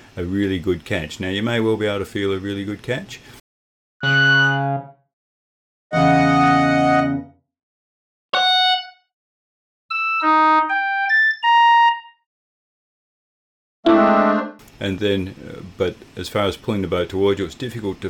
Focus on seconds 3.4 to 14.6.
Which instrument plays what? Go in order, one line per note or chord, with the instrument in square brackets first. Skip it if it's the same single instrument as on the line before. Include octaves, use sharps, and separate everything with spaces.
[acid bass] C#3 [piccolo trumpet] F#6
[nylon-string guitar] E2 C#3 [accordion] D#5 F#5
[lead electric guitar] F#5
[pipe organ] E6
D#4
G5
A6
A#5
[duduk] G#3 [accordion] A3 C4 D4 [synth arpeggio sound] E4 [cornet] E5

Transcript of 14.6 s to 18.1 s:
and then, uh, but as far as pulling the boat towards you, it's difficult to